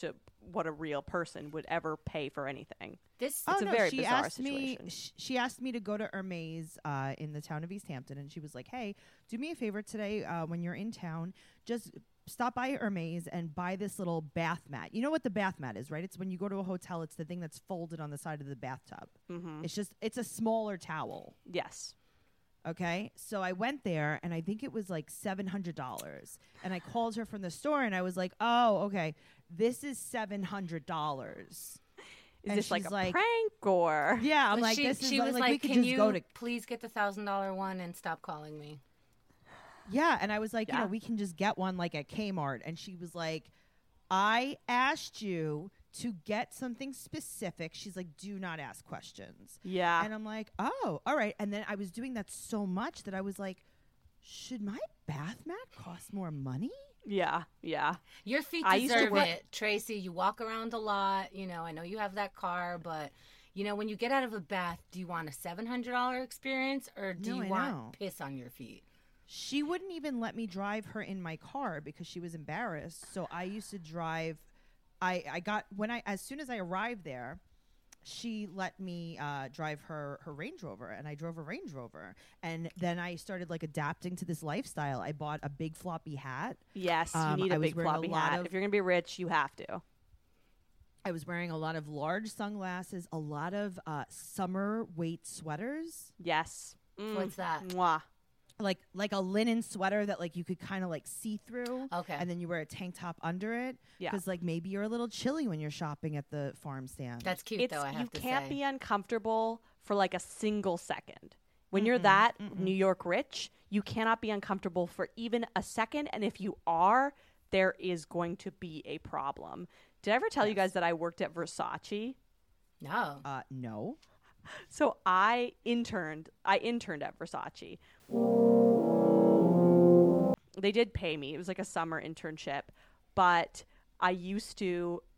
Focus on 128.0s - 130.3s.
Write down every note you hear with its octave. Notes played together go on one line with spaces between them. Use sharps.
C3 G3 A#3
C#3 E3 G3 A#3 E4
E2 C3 F3
F2 E3 G3 C4